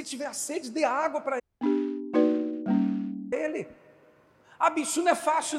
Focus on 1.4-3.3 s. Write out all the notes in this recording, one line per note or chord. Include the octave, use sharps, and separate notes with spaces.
B3 D4 G4
A#3 D#4 F#4 B4 D5
G3 A#3 C#4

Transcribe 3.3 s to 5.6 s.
ele. Ah, isso não é fácil,